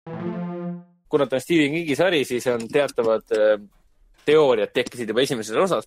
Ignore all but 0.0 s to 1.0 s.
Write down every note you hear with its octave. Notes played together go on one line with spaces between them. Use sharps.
E3
A2
F3
A3
F3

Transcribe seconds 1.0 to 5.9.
kuna ta on Stephen Kingi sari, siis on teatavad äh, teooriad tekkisid juba esimeses osas,